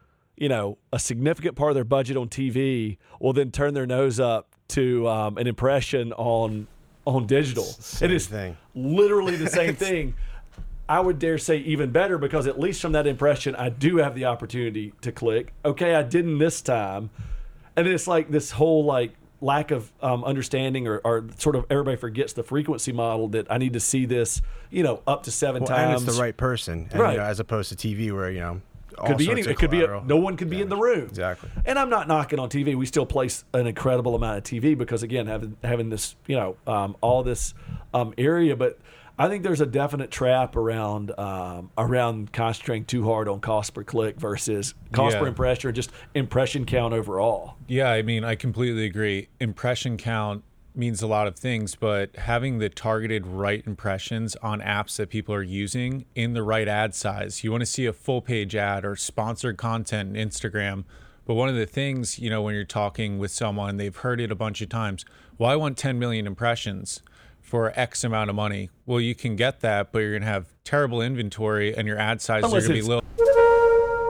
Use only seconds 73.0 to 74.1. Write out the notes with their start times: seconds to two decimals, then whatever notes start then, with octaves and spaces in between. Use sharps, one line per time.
73.18 A#4
73.26 C#5
73.34 A#4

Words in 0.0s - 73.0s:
you know, a significant part of their budget on TV will then turn their nose up to um, an impression on on digital. Same it is thing. literally the same thing. I would dare say even better because at least from that impression, I do have the opportunity to click. Okay, I didn't this time, and it's like this whole like lack of um, understanding or, or sort of everybody forgets the frequency model that I need to see this, you know, up to seven Well, times. and it's the right person, and, Right. You know, as opposed to TV where you know could be any, it could be a, no one could be in the room. Exactly. and i'm not knocking on tv we still place an incredible amount of tv because again having having this you know um, all this um, area. But i think there's a definite trap around um, around concentrating too hard on cost per click versus cost per impression or just impression count overall. Yeah, I mean, I completely agree. Impression count means a lot of things, but having the targeted right impressions on apps that people are using in the right ad size. You want to see a full page ad or sponsored content in Instagram. But one of the things, you know, when you're talking with someone, they've heard it a bunch of times. Well, I want 10 million impressions for X amount of money. Well, you can get that, but you're going to have terrible inventory and your ad size are unless going to be low.